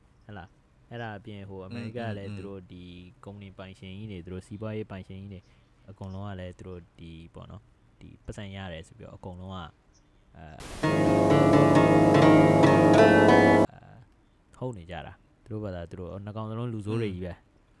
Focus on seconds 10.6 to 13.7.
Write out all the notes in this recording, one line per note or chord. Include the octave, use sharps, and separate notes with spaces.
G#2 D#3 F3 A#3 C#4 E4
D#3
D3
D3
D#3
D3
D#3
E3
D#3
G#3
A3
B3